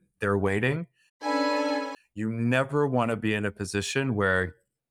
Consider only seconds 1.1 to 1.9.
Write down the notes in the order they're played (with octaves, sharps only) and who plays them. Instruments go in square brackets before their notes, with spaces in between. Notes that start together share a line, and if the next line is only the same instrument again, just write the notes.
[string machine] C#4 [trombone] D4 [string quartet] A4 B4 B5 [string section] G#5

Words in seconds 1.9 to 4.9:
You never want to be in a position where